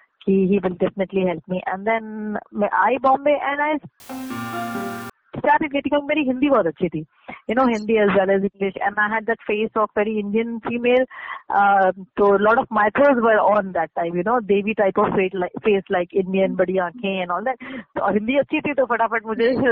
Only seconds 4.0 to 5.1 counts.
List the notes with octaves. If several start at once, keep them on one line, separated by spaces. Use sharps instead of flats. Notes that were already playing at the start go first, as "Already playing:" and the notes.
C4
A#2
F4
G3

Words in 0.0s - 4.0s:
कि he will definitely help me and then मैं आई Bombay and I